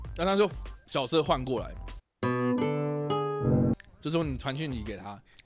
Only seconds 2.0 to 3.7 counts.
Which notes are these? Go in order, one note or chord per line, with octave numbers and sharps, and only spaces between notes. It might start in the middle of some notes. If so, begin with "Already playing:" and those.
B2
D3 D4 A4
G#4
F#1 B2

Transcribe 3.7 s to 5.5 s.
就说你传讯息给他，